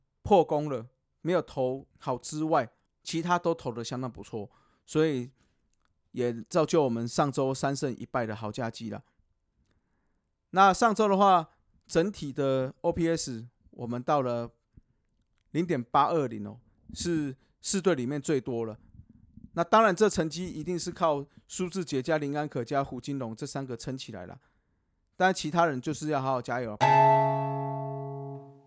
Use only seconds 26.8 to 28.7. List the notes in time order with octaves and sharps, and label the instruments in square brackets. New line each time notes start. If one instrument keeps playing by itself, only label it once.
[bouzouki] C#3 E5 A5